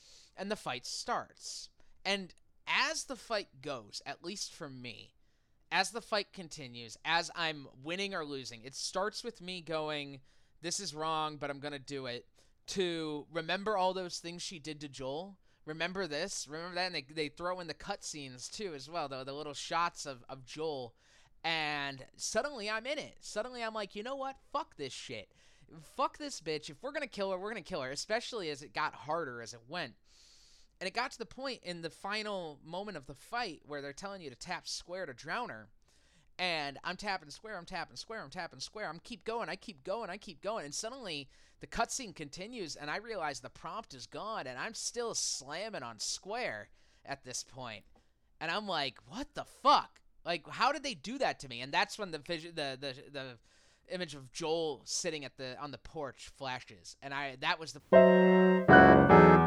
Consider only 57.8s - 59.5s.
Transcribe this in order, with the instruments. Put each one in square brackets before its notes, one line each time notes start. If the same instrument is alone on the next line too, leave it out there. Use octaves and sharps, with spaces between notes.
[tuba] F#3 [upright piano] C5 D#5 E5 [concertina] A#5
[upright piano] F#1 F#5 F#6 [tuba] C#2 [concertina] E4 F#4
[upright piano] E2 [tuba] F#3 [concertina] D#4 G#4 A4